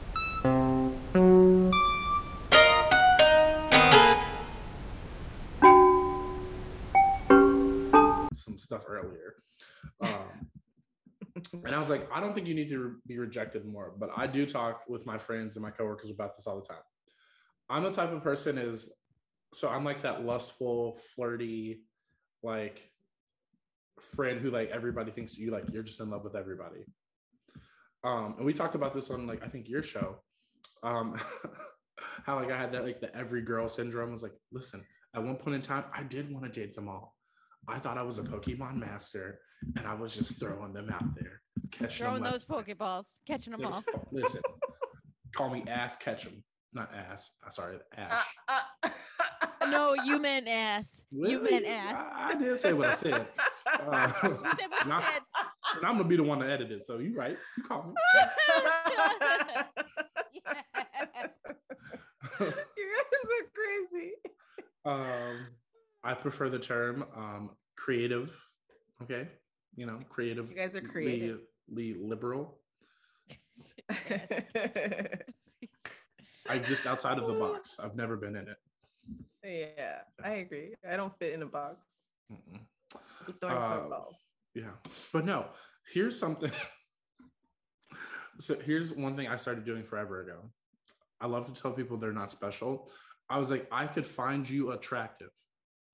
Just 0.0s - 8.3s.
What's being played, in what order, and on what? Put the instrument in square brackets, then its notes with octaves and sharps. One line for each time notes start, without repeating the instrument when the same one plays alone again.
[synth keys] E6
C3
F#3
D6
[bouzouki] F4 A#4 D#5
F#5
D#4
D#3 G3 B3 C4
A#3 G#4 A4 B4
[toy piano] D4 F#4 G5
G5
C#4 G4 B4 C#6
D4 A4 A5 D#6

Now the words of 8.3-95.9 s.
some stuff earlier um, and i was like i don't think you need to be rejected more but i do talk with my friends and my coworkers about this all the time i'm the type of person is so i'm like that lustful flirty like friend who like everybody thinks you like you're just in love with everybody. Um and we talked about this on like i think your show. Um how like i had that like the every girl syndrome. I was like listen at one point in time i did want to date them all. I thought i was a pokemon master and i was just throwing them out there catching Throwing them those Pokeballs, catching them all. listen call me ass catch 'em, not ass uh, sorry Uh, ash uh, No, you meant ass. You Really? meant ass. I, I did say what i said uh, You said what you Not- said. and i'm gonna be the one to edit it so you right. You call me. you guys are crazy. Um, I prefer the term um, creative. Okay, you know, creative. You guys are creative. liberal. I just outside of the box. I've never been in it. I agree. I don't fit in a box. Mm-mm. Throwing Uh. Yeah, but no. Here's something. so here's one thing I started doing forever ago. I love to tell people they're not special. I was like, I could find you attractive,